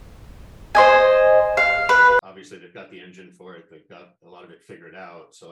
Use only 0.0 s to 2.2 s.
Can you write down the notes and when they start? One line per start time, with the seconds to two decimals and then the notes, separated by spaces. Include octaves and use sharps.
0.75 C5 D#5 G#5
1.57 F5
1.89 B4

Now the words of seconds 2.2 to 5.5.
obviously they've got the engine for it, they've got a lot of it figured out. So